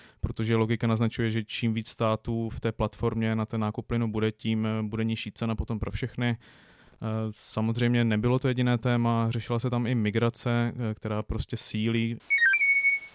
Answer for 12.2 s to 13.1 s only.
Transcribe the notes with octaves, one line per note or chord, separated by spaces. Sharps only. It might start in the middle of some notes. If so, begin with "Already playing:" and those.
C#7
A#6
G6
D7
C#7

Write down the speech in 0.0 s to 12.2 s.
protože logika naznačuje, že čím víc států v té platformě na ten nákup plynu bude, tím bude nižší cena potom pro všechny. Eh, samozřejmě nebylo to jediné téma, řešila se tam i migrace, eh, která prostě sílí